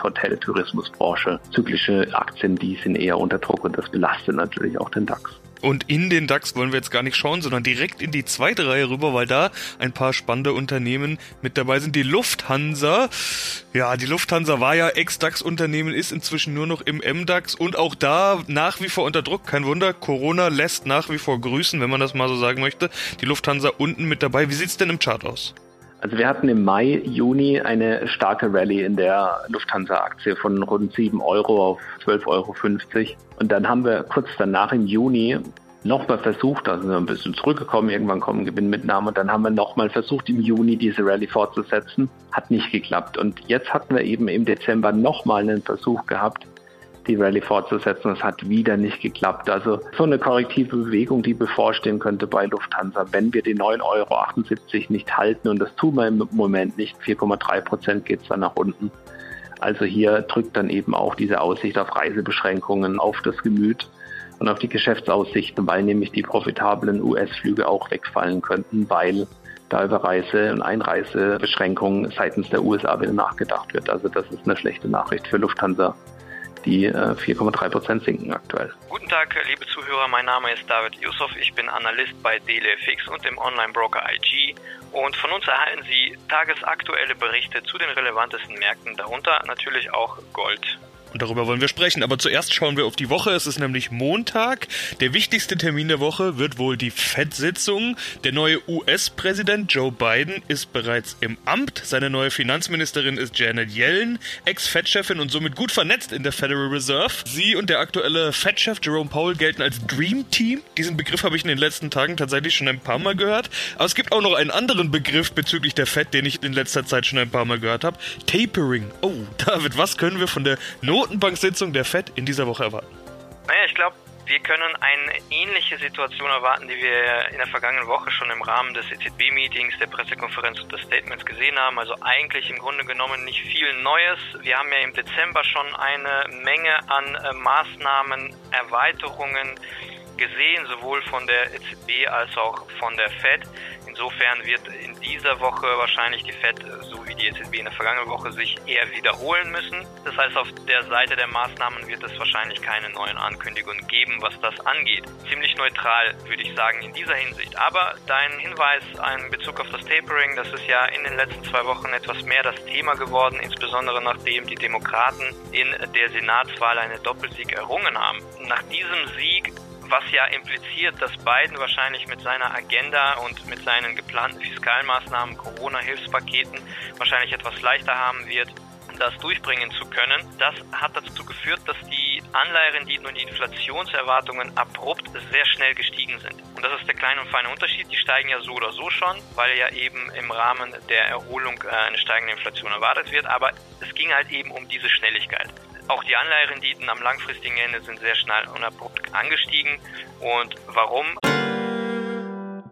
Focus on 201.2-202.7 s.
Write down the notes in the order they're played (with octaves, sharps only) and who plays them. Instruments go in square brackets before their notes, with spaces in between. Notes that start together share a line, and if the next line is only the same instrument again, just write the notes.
[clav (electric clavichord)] D3 C#4 [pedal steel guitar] G3 B4 [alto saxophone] A#3 [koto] F4 F#5